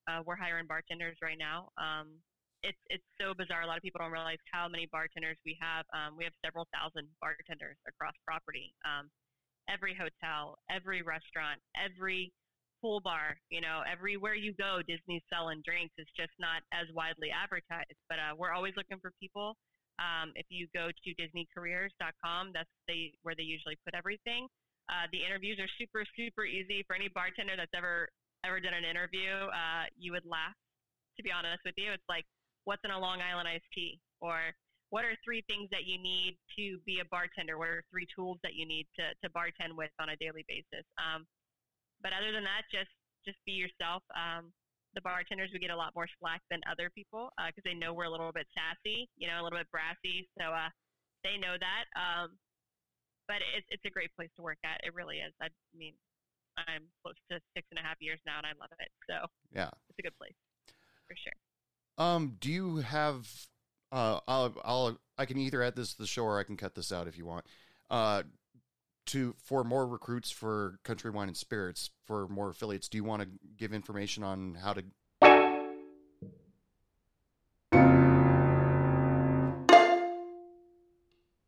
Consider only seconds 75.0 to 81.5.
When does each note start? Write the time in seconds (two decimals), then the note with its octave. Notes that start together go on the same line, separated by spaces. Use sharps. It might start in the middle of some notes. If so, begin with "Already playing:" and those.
75.22 D4 F#4 A4 G#5
77.72 F#1 F2 F4 C#7
79.69 F4 F5